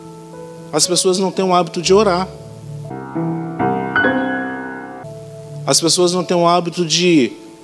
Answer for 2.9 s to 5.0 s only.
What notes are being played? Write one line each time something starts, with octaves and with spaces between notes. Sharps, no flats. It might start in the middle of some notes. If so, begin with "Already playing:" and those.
Already playing: C2
E3
C2
F#6
C4 G#6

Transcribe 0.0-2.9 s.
as pessoas não têm o hábito de orar,